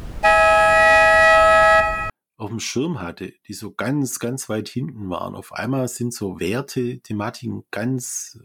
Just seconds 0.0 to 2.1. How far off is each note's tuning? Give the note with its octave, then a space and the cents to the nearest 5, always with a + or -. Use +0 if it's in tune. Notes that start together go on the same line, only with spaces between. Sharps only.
E5 -40 G#5 +0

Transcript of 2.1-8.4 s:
auf dem Schirm hatte, die so ganz, ganz weit hinten waren. Auf einmal sind so Werte, Thematiken ganz,